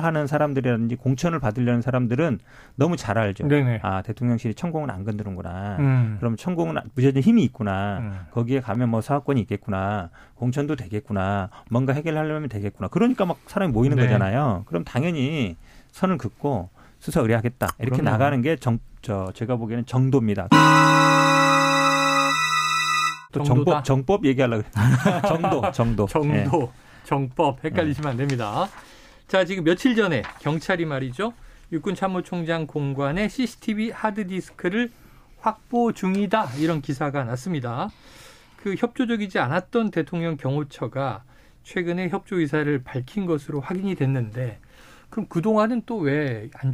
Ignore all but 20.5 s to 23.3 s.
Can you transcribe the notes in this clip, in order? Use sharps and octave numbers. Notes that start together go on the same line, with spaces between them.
D#3 C#4 B5 C6 D#6 E6 F#6 B6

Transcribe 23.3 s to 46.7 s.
또 정도다? 정법, 정법 얘기하려고. 정도, 정도. 예. 정도, 정법 헷갈리시면 안 됩니다. 자, 지금 며칠 전에 경찰이 말이죠. 육군 참모총장 공관에 CCTV 하드디스크를 확보 중이다. 이런 기사가 났습니다. 그 협조적이지 않았던 대통령 경호처가 최근에 협조 의사를 밝힌 것으로 확인이 됐는데 그럼 그동안은 또왜안